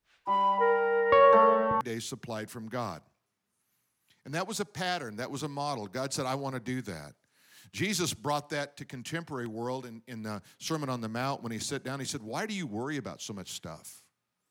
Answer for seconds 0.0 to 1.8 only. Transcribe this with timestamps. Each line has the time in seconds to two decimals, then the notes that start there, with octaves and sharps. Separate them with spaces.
0.27 G3 B5
0.60 A#4
1.12 C#5
1.33 A3